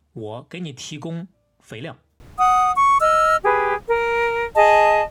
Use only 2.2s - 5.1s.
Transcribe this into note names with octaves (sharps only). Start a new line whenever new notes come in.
F#5 D#6
C#6
D#5 E6 F6
G4 G#4 B4
A#4
G#4 D#5 A5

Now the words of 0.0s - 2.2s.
我给你提供肥料，